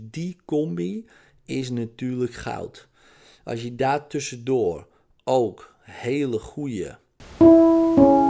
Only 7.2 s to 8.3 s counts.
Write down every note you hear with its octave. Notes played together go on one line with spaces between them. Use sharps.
E4
C#4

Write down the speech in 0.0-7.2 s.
die combi is natuurlijk goud. Als je daar tussendoor ook hele goede,